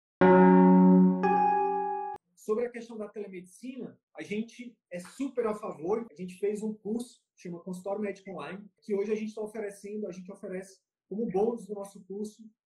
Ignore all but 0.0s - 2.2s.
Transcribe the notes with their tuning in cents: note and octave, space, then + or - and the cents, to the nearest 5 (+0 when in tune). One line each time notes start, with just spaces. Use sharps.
F#3 -5 C#4 +0
G4 +0 G#5 +0